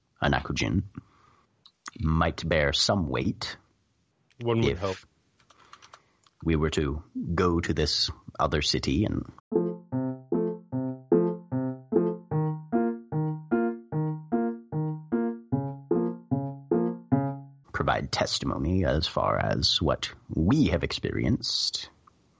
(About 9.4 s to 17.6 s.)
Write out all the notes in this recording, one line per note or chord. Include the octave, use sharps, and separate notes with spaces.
F3 A3
C3
F3 A3
C3
F3 A3
C3
F3 A3
D#3
A#3 F4
D#3
A#3 F4
D#3
A#3 F4
D#3
A#3 F4
C#3
F3 A#3
C#3
F3 A#3
C#3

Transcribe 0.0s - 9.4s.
an Akujin might bear some weight one would if hope. We were to go to this other city and